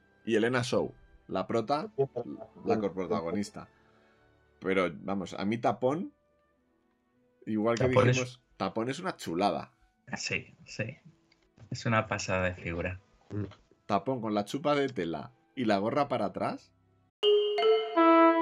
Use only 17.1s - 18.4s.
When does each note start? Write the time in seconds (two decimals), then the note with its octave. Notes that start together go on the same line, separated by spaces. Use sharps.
17.23 G#4 G7
17.58 A4 F5
17.97 E4